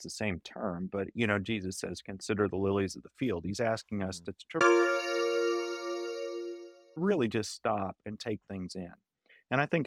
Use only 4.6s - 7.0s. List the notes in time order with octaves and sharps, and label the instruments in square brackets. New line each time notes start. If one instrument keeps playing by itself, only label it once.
[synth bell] F4 A#4 C#5 D6 F6 F7